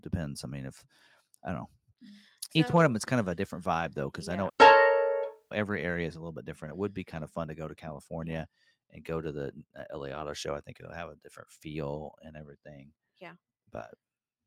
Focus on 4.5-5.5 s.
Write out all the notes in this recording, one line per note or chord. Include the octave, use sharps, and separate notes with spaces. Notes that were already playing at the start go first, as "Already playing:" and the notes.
A4 A#4 C#5 D#5 A5 A#5